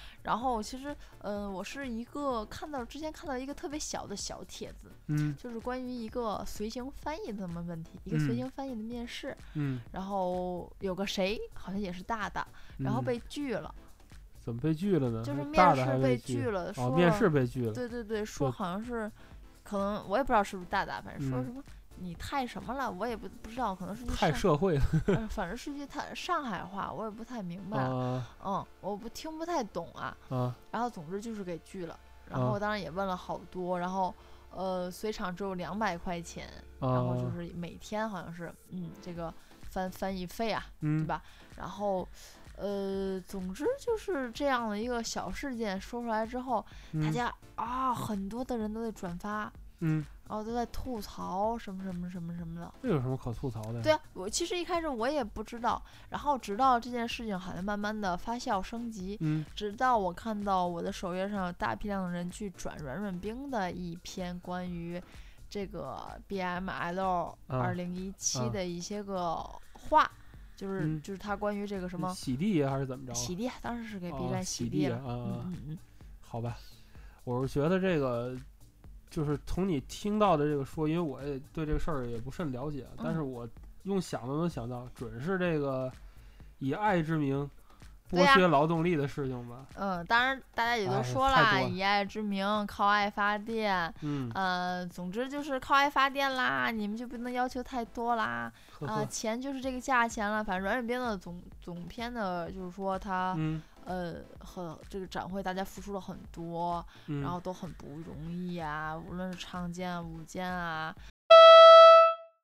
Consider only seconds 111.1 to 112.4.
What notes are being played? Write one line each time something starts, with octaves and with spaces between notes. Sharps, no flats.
E5